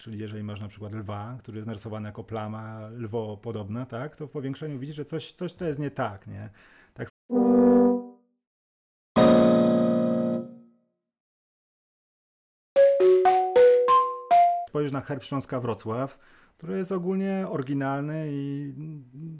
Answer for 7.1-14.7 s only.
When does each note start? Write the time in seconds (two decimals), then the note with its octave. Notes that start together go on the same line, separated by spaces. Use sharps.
7.32 G3 A#3 B3
9.16 A#2 C#3 F3 G#3 A#3 B3
12.76 C#5
13.00 F#4
13.25 F#5
13.56 B4
13.88 C6
14.31 F5